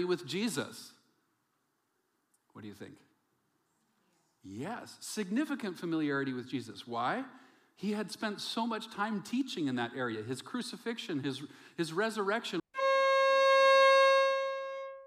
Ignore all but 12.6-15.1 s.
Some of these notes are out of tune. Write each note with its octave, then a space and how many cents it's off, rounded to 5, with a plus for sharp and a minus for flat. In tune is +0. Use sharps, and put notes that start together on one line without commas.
C#5 -45